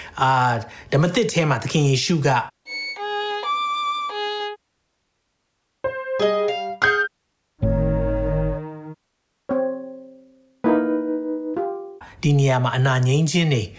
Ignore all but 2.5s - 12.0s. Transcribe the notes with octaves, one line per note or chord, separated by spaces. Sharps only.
C#7
G#4
D6
G#4
C5
G3 G#4 D#5
F5
G#4 F#5 F6 G6
G1 A2 D#3 A3 C4 C#5
C4 C#5
A#3 D#4 E4 A#4 B4
F4 G4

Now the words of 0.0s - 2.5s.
အာဓမ္မသစ်ထဲမှာသခင်ယေရှုက